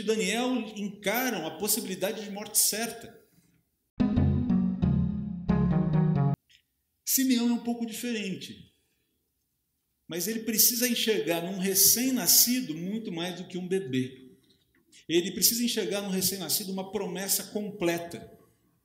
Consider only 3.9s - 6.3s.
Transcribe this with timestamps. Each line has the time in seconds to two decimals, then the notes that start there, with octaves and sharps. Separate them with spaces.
4.00 G#3 B3
4.16 F2 C#3 G#3 B3
4.49 F#3 A#3
4.82 D#2 C#3 F3 G#3
5.48 C#2 C#3 F3 G#3
5.71 D#3 F#3
5.93 D#3 F#3
6.15 C#3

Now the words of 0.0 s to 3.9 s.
Daniel encaram a possibilidade de morte certa.